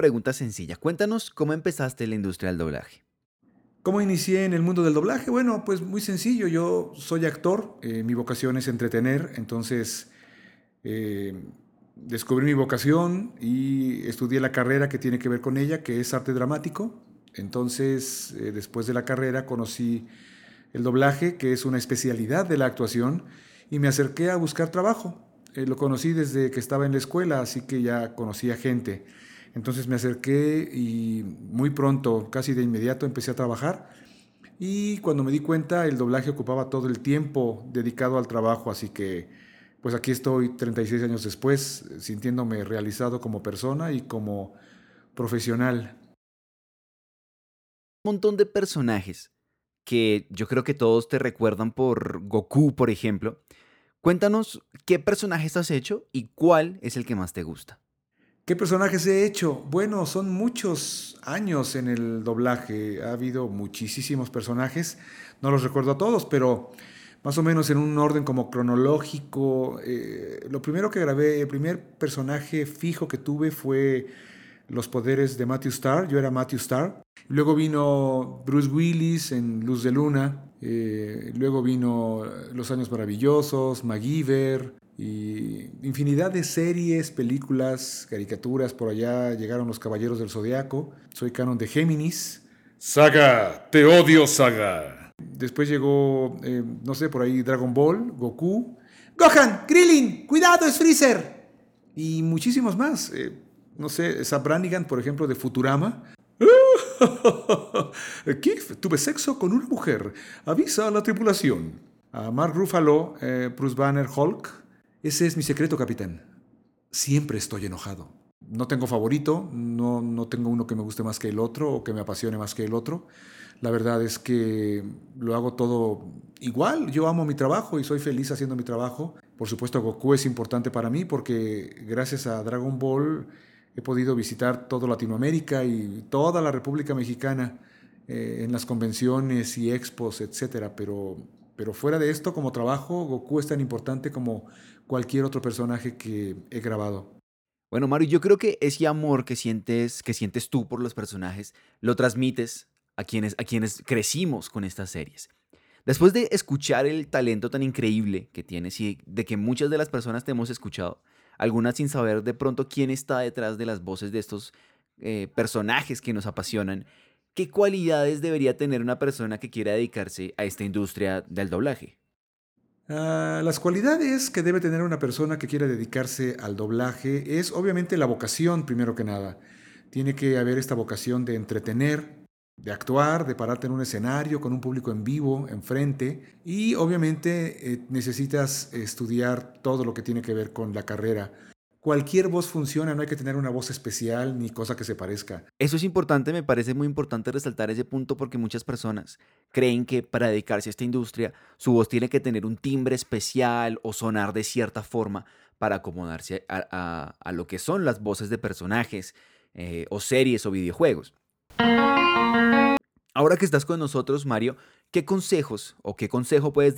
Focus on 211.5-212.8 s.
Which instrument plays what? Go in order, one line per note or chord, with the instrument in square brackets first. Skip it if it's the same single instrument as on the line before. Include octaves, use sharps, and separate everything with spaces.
[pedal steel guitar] A#3
C#4
F4
A#3
A#3
C#4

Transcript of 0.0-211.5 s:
pregunta sencilla. Cuéntanos cómo empezaste la industria del doblaje. ¿Cómo inicié en el mundo del doblaje? Bueno, pues muy sencillo. Yo soy actor, eh, mi vocación es entretener, entonces eh, descubrí mi vocación y estudié la carrera que tiene que ver con ella, que es arte dramático. Entonces, eh, después de la carrera conocí el doblaje, que es una especialidad de la actuación, y me acerqué a buscar trabajo. Lo conocí desde que estaba en la escuela, así que ya conocía gente. Entonces me acerqué y muy pronto, casi de inmediato, empecé a trabajar. Y cuando me di cuenta, el doblaje ocupaba todo el tiempo dedicado al trabajo, así que pues aquí estoy 36 años después, sintiéndome realizado como persona y como profesional. Un montón de personajes que yo creo que todos te recuerdan por Goku, por ejemplo. Cuéntanos qué personajes has hecho y cuál es el que más te gusta. ¿Qué personajes he hecho? Bueno, son muchos años en el doblaje. Ha habido muchísimos personajes. No los recuerdo a todos, pero más o menos en un orden como cronológico. Eh, lo primero que grabé, el primer personaje fijo que tuve fue los poderes de Matthew Starr. Yo era Matthew Starr. Luego vino Bruce Willis en Luz de Luna. Eh, luego vino Los Años Maravillosos, MacGyver y infinidad de series, películas, caricaturas. Por allá llegaron Los Caballeros del Zodiaco. Soy canon de Géminis. Saga, te odio, Saga. Después llegó, eh, no sé, por ahí Dragon Ball, Goku. Gohan, Krillin, cuidado, es Freezer. Y muchísimos más. Eh, no sé, Sabranigan, por ejemplo, de Futurama. Keith, tuve sexo con una mujer. Avisa a la tripulación. A Mark Ruffalo, eh, Bruce Banner, Hulk. Ese es mi secreto, capitán. Siempre estoy enojado. No tengo favorito, no, no tengo uno que me guste más que el otro o que me apasione más que el otro. La verdad es que lo hago todo igual. Yo amo mi trabajo y soy feliz haciendo mi trabajo. Por supuesto, Goku es importante para mí porque gracias a Dragon Ball he podido visitar toda Latinoamérica y toda la República Mexicana eh, en las convenciones y expos, etcétera. Pero, pero fuera de esto, como trabajo, Goku es tan importante como cualquier otro personaje que he grabado. Bueno, Mario, yo creo que ese amor que sientes, que sientes tú por los personajes lo transmites a quienes, a quienes crecimos con estas series. Después de escuchar el talento tan increíble que tienes y de que muchas de las personas te hemos escuchado, algunas sin saber de pronto quién está detrás de las voces de estos eh, personajes que nos apasionan, ¿qué cualidades debería tener una persona que quiera dedicarse a esta industria del doblaje? Ah, las cualidades que debe tener una persona que quiera dedicarse al doblaje es obviamente la vocación, primero que nada. Tiene que haber esta vocación de entretener, de actuar, de pararte en un escenario con un público en vivo, enfrente, y obviamente eh, necesitas estudiar todo lo que tiene que ver con la carrera. Cualquier voz funciona, no hay que tener una voz especial ni cosa que se parezca. Eso es importante, me parece muy importante resaltar ese punto porque muchas personas creen que para dedicarse a esta industria su voz tiene que tener un timbre especial o sonar de cierta forma para acomodarse a, lo que son las voces de personajes eh, o series o videojuegos.